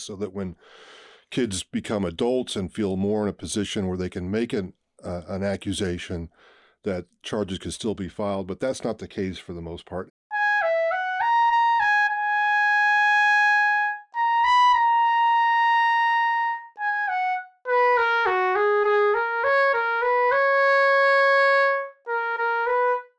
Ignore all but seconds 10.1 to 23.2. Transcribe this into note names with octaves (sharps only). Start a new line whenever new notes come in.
G#5
E5
F#5
A#5
A#5
G#5
G#5
A#5
B5
A#5
G#5
F#5
B4
A#4
F#4
G#4
G#4
A#4
C#5
A#4
B4
C#5
A#4
A#4
B4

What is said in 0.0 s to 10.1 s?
so that when kids become adults and feel more in a position where they can make an, uh, an accusation, that charges could still be filed, but that's not the case for the most part.